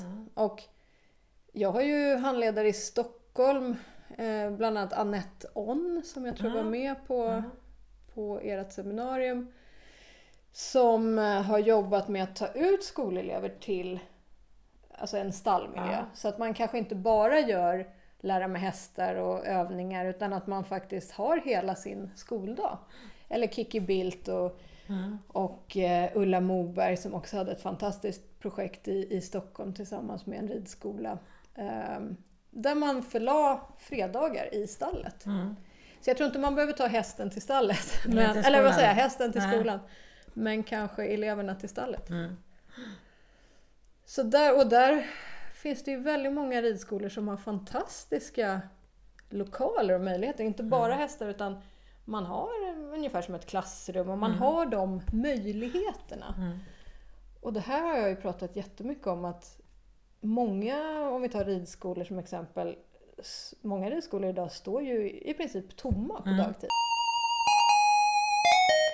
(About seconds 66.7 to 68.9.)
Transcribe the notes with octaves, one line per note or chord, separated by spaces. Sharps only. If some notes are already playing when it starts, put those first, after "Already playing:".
Already playing: A#5
G#5
A#5
G#5
F5
F#5
D#5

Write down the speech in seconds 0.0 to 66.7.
Mm. Och jag har ju handledare i Stockholm, eh, bland annat Annette On som jag tror Mm. var med på, Mm. på ert seminarium. Som eh, har jobbat med att ta ut skolelever till alltså en stallmiljö. Så att man kanske inte bara gör lära med hästar och övningar utan att man faktiskt har hela sin skoldag. Eller Kiki Bildt och Mm. och eh, Ulla Moberg som också hade ett fantastiskt projekt i, i Stockholm tillsammans med en ridskola. ehm, där man förla fredagar i stallet. Mm. Så jag tror inte man behöver ta hästen till stallet. Men, till eller vad säger jag, hästen till Nej. skolan. Men kanske eleverna till stallet. Mm. Så där, och där finns det ju väldigt många ridskolor som har fantastiska lokaler och möjligheter. Inte bara hästar utan man har ungefär som ett klassrum och man har de möjligheterna. Mm. Och det här har jag ju pratat jättemycket om att många, om vi tar ridskolor som exempel, många ridskolor idag står ju i princip tomma på Mm, dagtid.